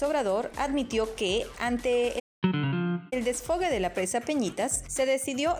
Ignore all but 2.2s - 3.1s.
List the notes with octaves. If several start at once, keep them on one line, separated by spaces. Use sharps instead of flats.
F#3
D3
C#3
F3